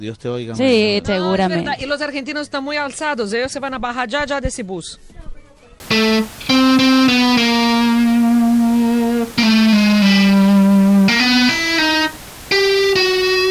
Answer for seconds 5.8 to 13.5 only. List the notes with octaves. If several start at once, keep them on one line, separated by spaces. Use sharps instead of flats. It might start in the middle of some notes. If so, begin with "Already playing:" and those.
A3
C4
C4
B3
A#3
A#3
A3
G#3
G3
A#3
B3
E4
D#4
G4
F#4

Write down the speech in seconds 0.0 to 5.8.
Dios te oiga. Sí, seguramente. Y los argentinos están muy alzados. Ellos se van a bajar ya, ya de ese bus.